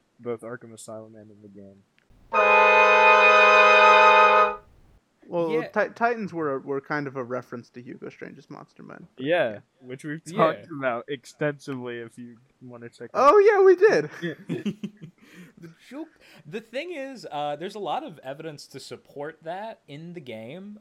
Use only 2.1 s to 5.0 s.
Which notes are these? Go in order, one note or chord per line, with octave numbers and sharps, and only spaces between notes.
G#3 A4 B4 C5 A5 D#6